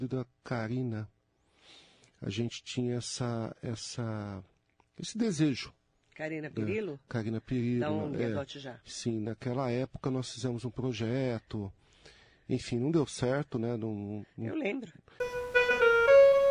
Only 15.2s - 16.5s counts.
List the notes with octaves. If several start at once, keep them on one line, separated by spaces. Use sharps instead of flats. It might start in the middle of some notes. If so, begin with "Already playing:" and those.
Already playing: B4
B4
B4
A#4
C#5
C#5